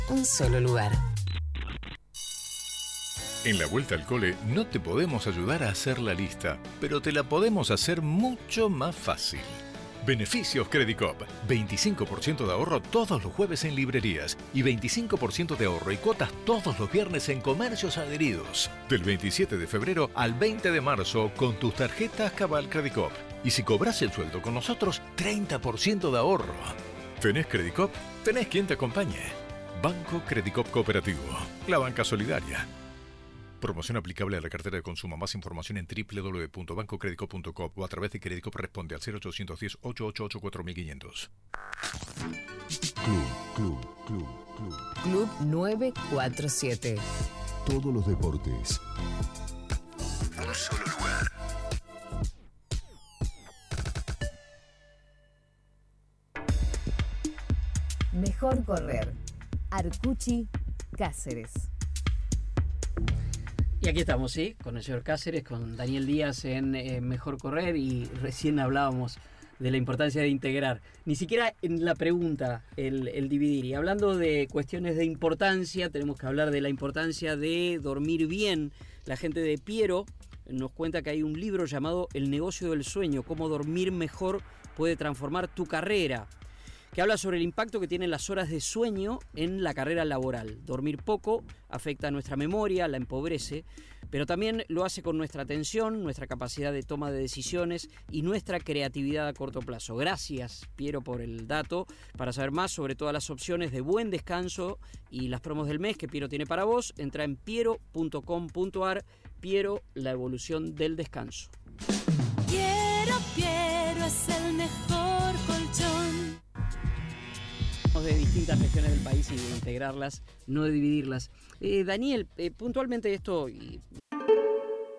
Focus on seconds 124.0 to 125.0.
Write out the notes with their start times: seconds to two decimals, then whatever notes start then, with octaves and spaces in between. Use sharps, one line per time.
124.12 D4
124.20 C5
124.28 A4
124.36 C#5